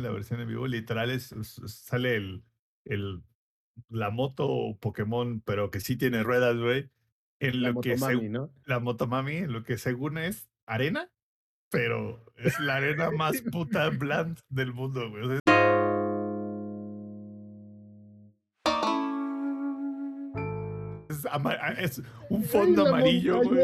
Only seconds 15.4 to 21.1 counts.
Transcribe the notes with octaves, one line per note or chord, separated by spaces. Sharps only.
G#2 F4 C#5 D#5
A#3 D#4 D5 C#6 D6
A3 C#4 E4
G#1 A4 D7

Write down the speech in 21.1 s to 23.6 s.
Es, es un fondo Ay, la amarillo, güey.